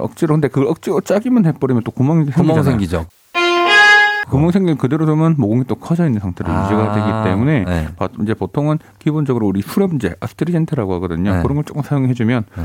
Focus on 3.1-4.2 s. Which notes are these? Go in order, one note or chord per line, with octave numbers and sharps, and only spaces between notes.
F4
G#4